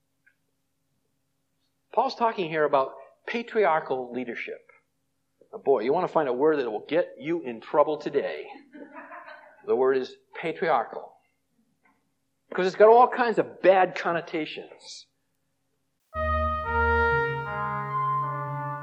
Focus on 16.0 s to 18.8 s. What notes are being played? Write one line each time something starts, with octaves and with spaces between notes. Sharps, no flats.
D#2 D#5
D#2 A#4
C#3
G#3
C6
D4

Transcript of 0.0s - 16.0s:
Paul's talking here about patriarchal leadership. Now, boy, you want to find a word that will get you in trouble today. The word is patriarchal. Because it's got all kinds of bad connotations.